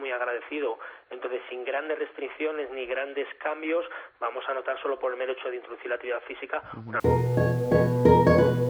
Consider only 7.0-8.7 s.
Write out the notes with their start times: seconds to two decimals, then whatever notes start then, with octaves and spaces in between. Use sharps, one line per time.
7.04 B2 A#4
7.37 C#5
7.71 B2 C#5
8.05 A#4
8.27 C#5
8.38 B2 B4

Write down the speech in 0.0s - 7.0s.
muy agradecido. Entonces, sin grandes restricciones ni grandes cambios, vamos a notar solo por el mero hecho de introducir la actividad física una